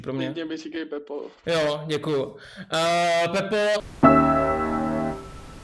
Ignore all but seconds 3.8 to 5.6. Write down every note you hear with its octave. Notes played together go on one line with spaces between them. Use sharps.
D#2 C#4 E5 E6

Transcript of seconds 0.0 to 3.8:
pro mě. Mě mi říkej Pepo. Jo, děkuju. Uh, Pepo,